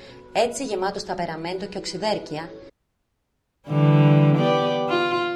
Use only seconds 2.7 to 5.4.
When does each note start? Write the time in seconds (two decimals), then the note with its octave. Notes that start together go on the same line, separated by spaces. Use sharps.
3.68 D3 E3 G3
4.36 B3 G4 D5
4.89 F4